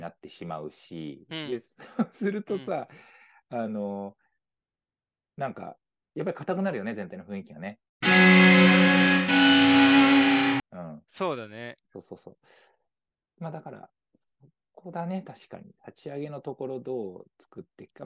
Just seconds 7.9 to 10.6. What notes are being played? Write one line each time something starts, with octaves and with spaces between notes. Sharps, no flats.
F#3 B3 C#4 C5
C3 C#4 B4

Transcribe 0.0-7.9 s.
なってしまうし、で、 うん。そうするうん。とさ、あの、なんか、やっぱり硬くなるよね、全体の雰囲気がね。